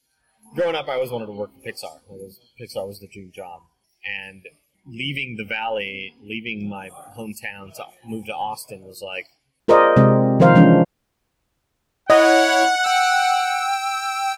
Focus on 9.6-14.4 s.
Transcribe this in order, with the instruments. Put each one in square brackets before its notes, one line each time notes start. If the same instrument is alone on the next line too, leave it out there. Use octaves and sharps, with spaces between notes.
[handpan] F4 G#4 A#4 C5 D5 D#5
C3 G#3 C4
D#3 F3 A#4 C5 F5
E3 F3 G#3 C#4 D4
[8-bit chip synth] E4 C#5 [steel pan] D#5 [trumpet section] F#5
[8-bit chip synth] G5 E6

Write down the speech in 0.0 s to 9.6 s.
growing up, I always wanted to work for Pixar. Was, Pixar was the dream job, and leaving the valley, leaving my hometown to move to Austin was like